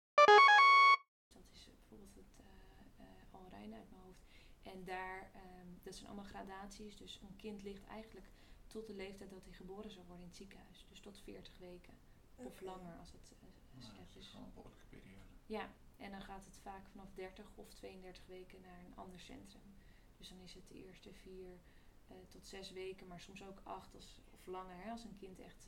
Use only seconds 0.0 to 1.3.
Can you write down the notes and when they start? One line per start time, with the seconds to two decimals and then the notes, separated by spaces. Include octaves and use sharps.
0.18 D5
0.28 G#4
0.38 C#6
0.48 G#5
0.58 C#6